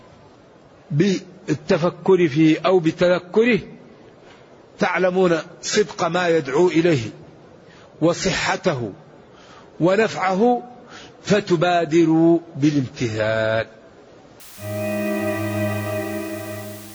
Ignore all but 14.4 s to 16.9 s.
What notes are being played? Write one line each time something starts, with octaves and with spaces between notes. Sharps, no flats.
G#2 E4 G4 D#5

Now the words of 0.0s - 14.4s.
بالتفكر فيه أو بتذكره تعلمون صدق ما يدعو إليه وصحته ونفعه فتبادروا بالامتثال